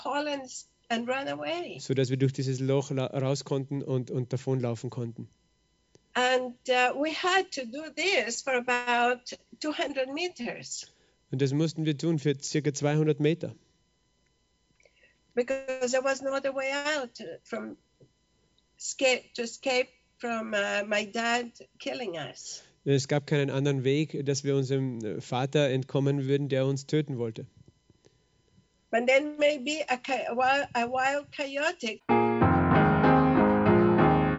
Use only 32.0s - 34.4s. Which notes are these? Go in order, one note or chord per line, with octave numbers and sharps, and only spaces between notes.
A#2 A#3 G#4
F1 F2 D#3 C4
F1 D#2 D#3 G#3
D#2 D#3 C4 G#4
G#1 G#2 G#3
A#1 A#2 F3 G#3
D#2 D#3 C4 G#4